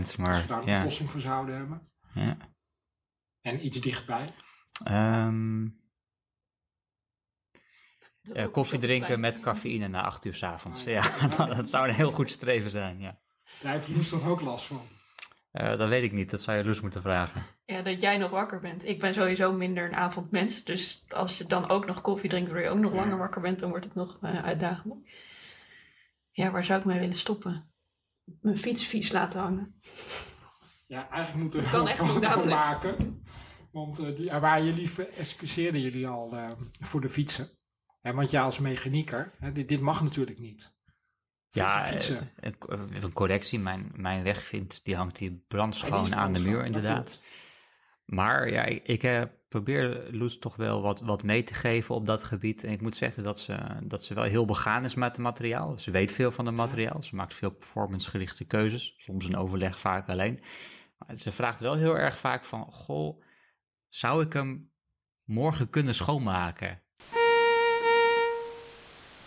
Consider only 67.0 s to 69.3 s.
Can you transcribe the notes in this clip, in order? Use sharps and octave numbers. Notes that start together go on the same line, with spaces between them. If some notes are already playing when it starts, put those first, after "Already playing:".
A#4
A#4